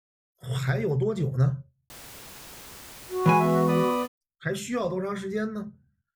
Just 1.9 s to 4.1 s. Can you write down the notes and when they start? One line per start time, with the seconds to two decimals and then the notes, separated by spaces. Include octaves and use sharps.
3.09 F#4
3.26 E3 G#3 B4 G#5
3.40 B3 E5
3.68 D5 B5 D#6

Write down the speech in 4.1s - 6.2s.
还需要多长时间呢？